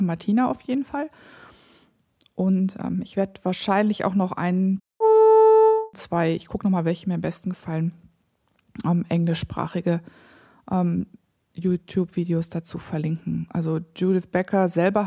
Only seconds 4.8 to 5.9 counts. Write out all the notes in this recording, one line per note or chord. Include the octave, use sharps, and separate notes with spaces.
A4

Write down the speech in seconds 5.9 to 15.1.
zwei, ich gucke nochmal, welche mir am besten gefallen, ähm, englischsprachige ähm, YouTube-Videos dazu verlinken. Also Judith Becker selber